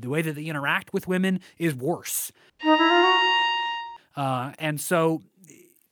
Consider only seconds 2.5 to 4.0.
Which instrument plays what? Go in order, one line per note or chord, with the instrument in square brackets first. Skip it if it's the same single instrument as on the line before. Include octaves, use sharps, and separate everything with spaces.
[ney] D#4 [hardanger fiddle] A#5
[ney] E4
F4
F#4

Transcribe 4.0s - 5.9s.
Uh, and so